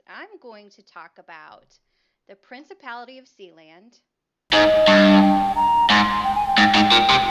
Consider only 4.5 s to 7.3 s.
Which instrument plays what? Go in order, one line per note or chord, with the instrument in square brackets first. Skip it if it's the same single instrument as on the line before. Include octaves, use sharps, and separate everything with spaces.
[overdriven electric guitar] G#2 [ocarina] D#5
[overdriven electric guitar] G2
[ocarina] G5
A#5
[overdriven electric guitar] G#2 [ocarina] C6
[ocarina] G5
G#5
G5
[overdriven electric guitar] G#2
G#2
A#2
C3